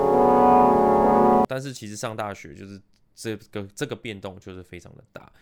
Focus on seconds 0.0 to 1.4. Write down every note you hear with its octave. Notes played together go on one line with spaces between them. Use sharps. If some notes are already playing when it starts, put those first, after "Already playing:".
Already playing: D2 C#3 F#3 A3
B3
B3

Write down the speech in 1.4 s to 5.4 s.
但是其实上大学就是这个这个变动就是非常的大。